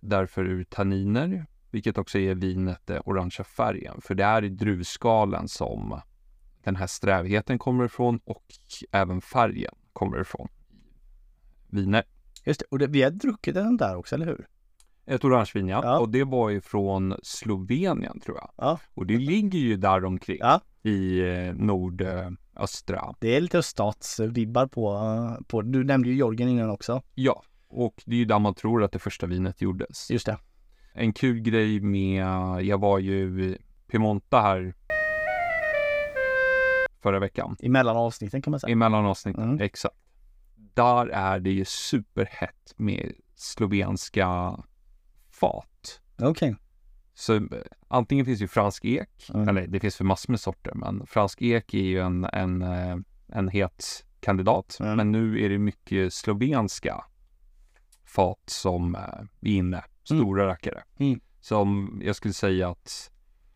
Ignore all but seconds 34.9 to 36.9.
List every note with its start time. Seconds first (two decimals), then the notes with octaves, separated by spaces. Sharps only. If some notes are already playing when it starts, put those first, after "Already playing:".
Already playing: D#5
35.27 F#5
35.38 F5
35.50 E5
35.61 D#5
35.73 D5
36.16 C5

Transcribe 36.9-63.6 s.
förra veckan. Emellan avsnitten kan man säga. Emellan avsnitten, Mm. exakt. Där är det ju superhett med slovenska fat. Okej. Så eh, antingen finns ju fransk ek, Mm. eller det finns för massor med sorter, men fransk ek är ju en, en, eh, en het kandidat. Mm. Men nu är det mycket slovenska fat som eh, är inne, stora rackare. Mm. Som jag skulle säga att